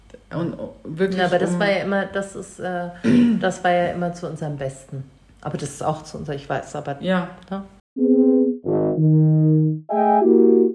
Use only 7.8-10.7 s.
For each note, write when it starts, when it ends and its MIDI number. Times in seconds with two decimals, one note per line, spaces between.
7.98 8.49 59
7.98 8.49 60
7.98 8.49 68
8.65 8.90 32
8.98 9.72 51
9.90 10.22 57
9.90 10.22 68
9.90 10.22 75
9.90 10.22 76
9.90 10.22 79
9.90 10.22 80
10.22 10.66 58
10.22 10.66 64
10.22 10.66 66
10.22 10.66 67